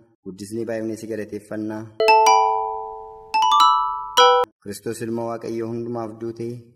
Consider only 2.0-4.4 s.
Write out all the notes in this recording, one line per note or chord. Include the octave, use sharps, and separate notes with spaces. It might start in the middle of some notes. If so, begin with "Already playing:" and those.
Already playing: A4 E5
A5
G5 B5
A5
B5
D6
B5 E6
B4 G5 B5 E6